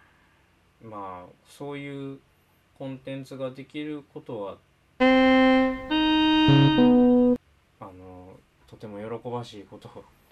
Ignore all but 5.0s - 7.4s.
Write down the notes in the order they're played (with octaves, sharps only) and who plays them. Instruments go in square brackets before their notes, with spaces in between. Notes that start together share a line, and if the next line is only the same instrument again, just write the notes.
[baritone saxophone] C4
D#4
[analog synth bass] C#3
B3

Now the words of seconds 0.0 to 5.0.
まあそういうコンテンツができることは